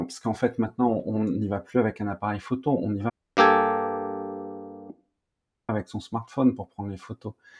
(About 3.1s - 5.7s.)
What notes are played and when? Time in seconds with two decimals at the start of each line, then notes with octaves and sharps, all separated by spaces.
3.37 G2 A#3 G4 A4 G#5